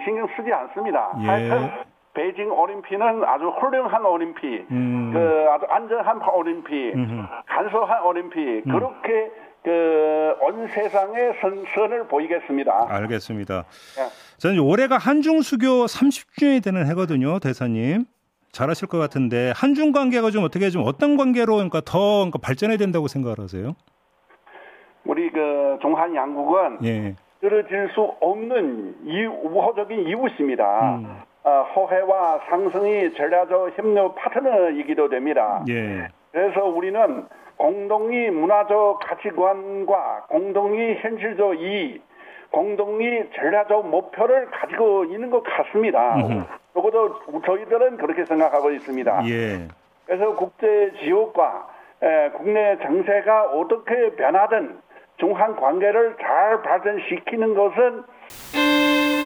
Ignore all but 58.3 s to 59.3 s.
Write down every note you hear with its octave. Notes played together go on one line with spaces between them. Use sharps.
D4 C5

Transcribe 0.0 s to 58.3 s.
신경 쓰지 않습니다. 예. 하여튼 베이징 올림픽은 아주 훌륭한 올림픽, 음. 그 아주 안전한 올림픽, 음흠. 간소한 올림픽 그렇게 그온 세상에 선, 선을 보이겠습니다. 알겠습니다. 예. 저는 올해가 한중 수교 30주년이 되는 해거든요, 대사님. 잘하실 것 같은데 한중 관계가 좀 어떻게 좀 어떤 관계로 그러니까 더 그러니까 발전해야 된다고 생각을 하세요? 우리 그 종한 양국은 예. 떨어질 수 없는 이 우호적인 이웃입니다. 음. 어, 호혜와 상승이 전략적 협력 파트너이기도 됩니다. 예. 그래서 우리는 공동의 문화적 가치관과 공동의 현실적 이익, 공동의 전략적 목표를 가지고 있는 것 같습니다. 적어도 저희들은 그렇게 생각하고 있습니다. 예. 그래서 국제 지역과 에, 국내 정세가 어떻게 변하든 중한 관계를 잘 발전시키는 것은